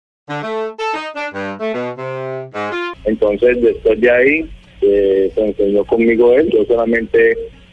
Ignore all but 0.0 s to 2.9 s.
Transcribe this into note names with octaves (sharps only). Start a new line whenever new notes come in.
D3
A3
A4
D#4
D4
G2
A3
B2
C3
G#2
F4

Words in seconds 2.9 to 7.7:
Entonces después de ahí eh, se enseñó conmigo él, yo solamente